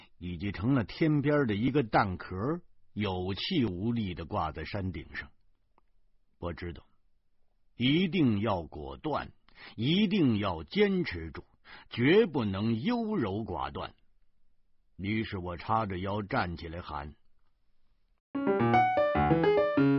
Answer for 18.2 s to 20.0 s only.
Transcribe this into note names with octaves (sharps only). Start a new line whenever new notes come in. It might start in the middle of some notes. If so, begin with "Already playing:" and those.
C#4
G3
A#2
F#5
D5
D2
E3
G#4
D5
C#3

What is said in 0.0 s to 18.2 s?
已经成了天边的一个蛋壳，有气无力的挂在山顶上。我知道。一定要果断，一定要坚持住，绝不能优柔寡断。于是我叉着腰站起来喊